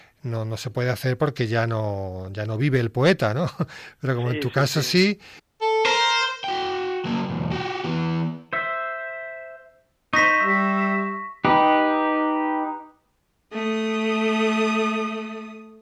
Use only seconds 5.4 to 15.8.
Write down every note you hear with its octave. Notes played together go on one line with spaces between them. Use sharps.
A4
A#4 C5
F#4 G5
F#3 A#3
B1 E2
F#4 G4
E3 B3
C5 E5
D#4 C5 C#6 A#6 B6
G3 E5
D#4 G4 B4
A3 D#6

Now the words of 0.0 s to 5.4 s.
no, no se puede hacer porque ya no, ya no vive el poeta, ¿no? Pero como en tu caso sí,